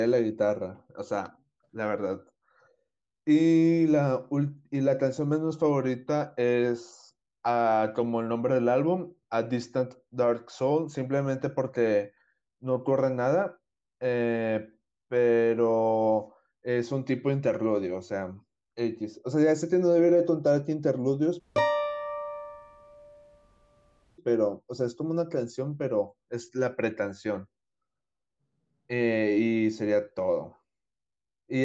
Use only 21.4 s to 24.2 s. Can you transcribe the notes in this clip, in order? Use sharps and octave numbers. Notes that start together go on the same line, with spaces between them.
D5 A#5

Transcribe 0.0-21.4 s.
de la guitarra, o sea, la verdad. Y la, y la canción menos favorita es, ah, como el nombre del álbum, A Distant Dark Soul, simplemente porque no ocurre nada, eh, pero es un tipo de interludio, o sea, X. O sea, ya sé que no debería contar aquí interludios,